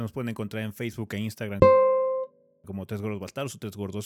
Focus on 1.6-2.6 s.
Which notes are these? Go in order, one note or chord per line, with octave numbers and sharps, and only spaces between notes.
C5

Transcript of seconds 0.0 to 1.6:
Nos pueden encontrar en Facebook e Instagram